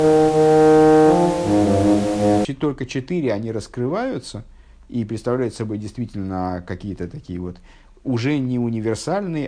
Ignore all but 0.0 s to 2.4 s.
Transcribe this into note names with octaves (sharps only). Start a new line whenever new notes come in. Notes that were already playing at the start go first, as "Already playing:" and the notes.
Already playing: D#3
D#3
F3
G#2
G2
G#2
G#2
G#2